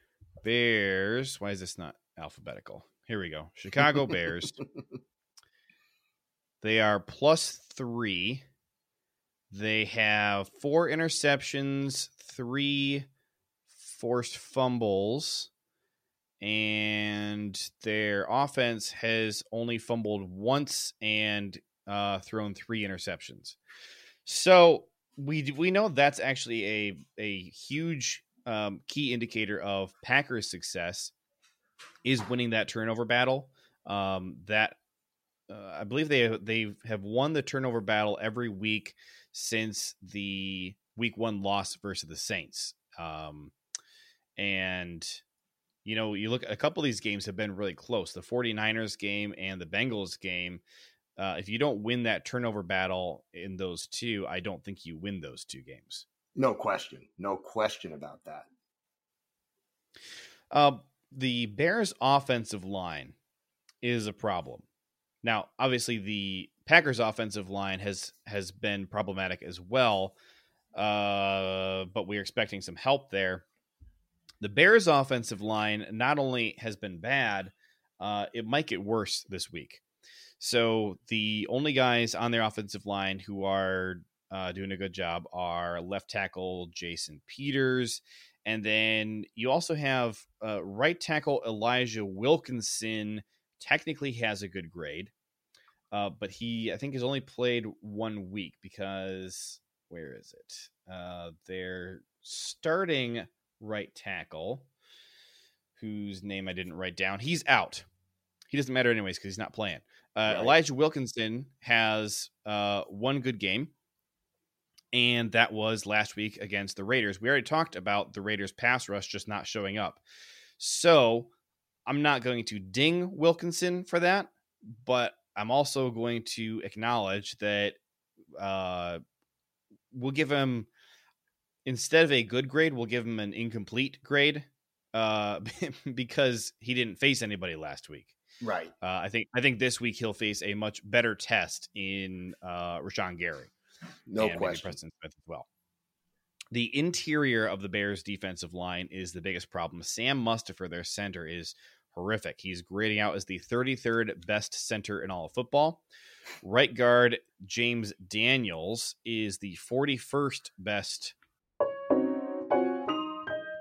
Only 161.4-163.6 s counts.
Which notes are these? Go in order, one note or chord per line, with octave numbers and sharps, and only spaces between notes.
C#5
C4 C#4 D#4 F#4 C#5
C4 F4 F#4 C#5 F#5 G#5
D#4 C6 D#6 F7
D#5 G6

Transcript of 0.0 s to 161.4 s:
Bears. Why is this not alphabetical? Here we go. Chicago Bears They are plus three. They have four interceptions, three forced fumbles, and their offense has only fumbled once and uh, thrown three interceptions. So we we know that's actually a a huge um, key indicator of Packers' success is winning that turnover battle. Um, that uh, I believe they they have won the turnover battle every week since the week one loss versus the Saints. Um, and you know, you look a couple of these games have been really close. The 49ers game and the Bengals game. Uh, if you don't win that turnover battle in those two, I don't think you win those two games. No question. No question about that. Uh, the Bears' offensive line is a problem. Now, obviously, the Packers' offensive line has has been problematic as well, uh, but we're expecting some help there. The Bears' offensive line not only has been bad, uh, it might get worse this week. So the only guys on their offensive line who are uh, doing a good job are left tackle Jason Peters, and then you also have uh, right tackle Elijah Wilkinson. Technically, has a good grade. Uh, but he, I think, has only played one week because where is it? Uh, they're starting right tackle, whose name I didn't write down. He's out. He doesn't matter anyways because he's not playing. Uh, right. Elijah Wilkinson has uh, one good game, and that was last week against the Raiders. We already talked about the Raiders' pass rush just not showing up. So I'm not going to ding Wilkinson for that, but I'm also going to acknowledge that uh, we'll give him instead of a good grade, we'll give him an incomplete grade uh, because he didn't face anybody last week. Right. Uh, I think I think this week he'll face a much better test in uh, Rashan Gary. No and question. Preston Smith as well. The interior of the Bears' defensive line is the biggest problem. Sam Mustipher, their center, is horrific. He's grading out as the 33rd best center in all of football. Right guard James Daniels is the 41st best